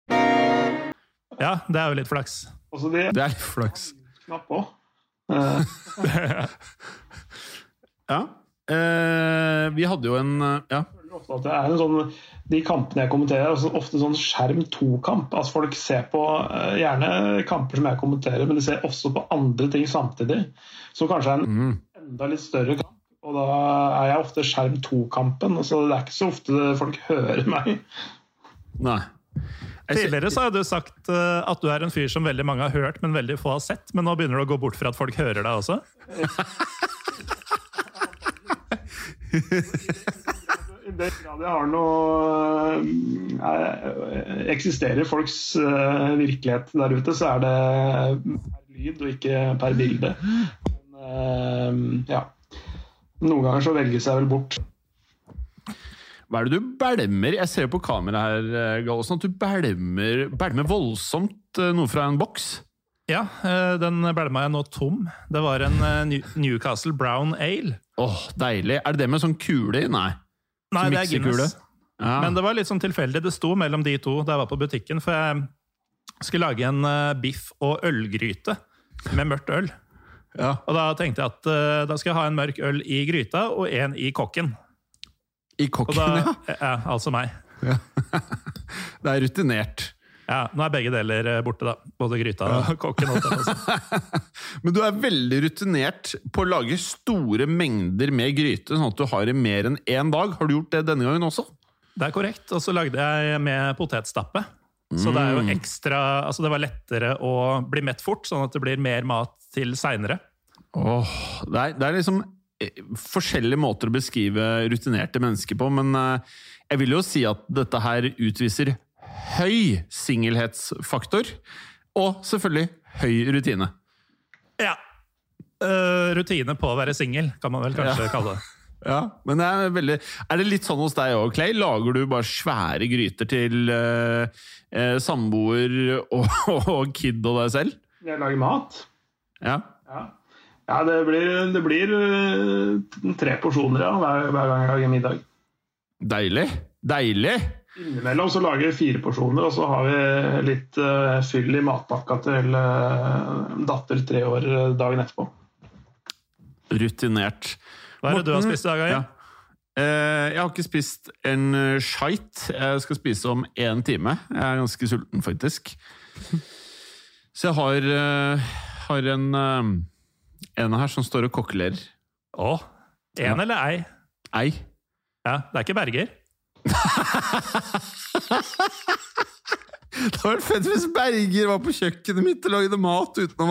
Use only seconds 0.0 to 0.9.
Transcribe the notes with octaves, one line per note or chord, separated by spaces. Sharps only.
B2 D3 C#4 D#4 A#4 F5